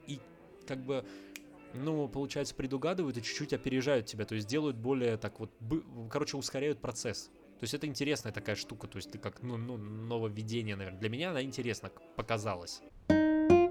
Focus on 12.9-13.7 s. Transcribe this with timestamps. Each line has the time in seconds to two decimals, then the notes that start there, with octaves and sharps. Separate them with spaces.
13.10 D#4
13.50 F4